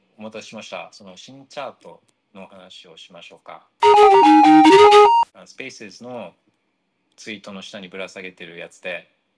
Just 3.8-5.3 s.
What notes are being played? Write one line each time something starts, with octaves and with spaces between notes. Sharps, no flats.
G#4 A#5
G#4 G#5
G5
G4 A#5
D#4 G#5
D#4 G5
D#4 A#5
G4
G#4
G#5
G#4
A#5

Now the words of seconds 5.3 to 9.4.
スペースのツイートの下にぶら下げてるやつで